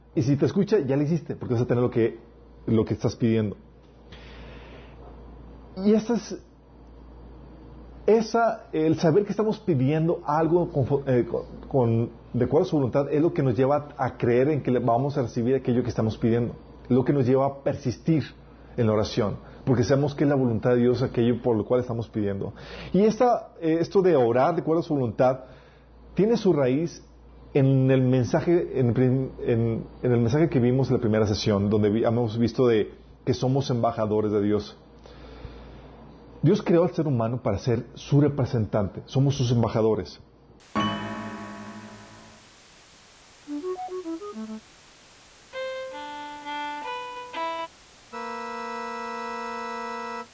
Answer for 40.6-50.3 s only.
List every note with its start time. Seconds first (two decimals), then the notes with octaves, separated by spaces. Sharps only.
40.76 A1 G#2 C#6 F#7
43.47 D4
43.61 F#4
43.76 F#5
43.89 F#4
44.03 E4
44.19 G#4
44.33 A3
44.46 A3
45.52 C5
45.92 D4
46.44 D4
46.84 B4
47.33 E4
48.13 A#3 B4 E6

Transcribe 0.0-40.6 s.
Y si te escucha, ya lo hiciste, porque vas a tener lo que, lo que estás pidiendo. Y esta es esa, el saber que estamos pidiendo algo eh, con, de acuerdo a su voluntad es lo que nos lleva a creer en que vamos a recibir aquello que estamos pidiendo. Lo que nos lleva a persistir en la oración. porque sabemos que es la voluntad de Dios aquello por lo cual estamos pidiendo. Y esta, eh, esto de orar de acuerdo a su voluntad tiene su raíz en el mensaje, en, el mensaje que vimos en la primera sesión, donde hemos visto de que somos embajadores de Dios. Dios creó al ser humano para ser su representante, somos sus embajadores.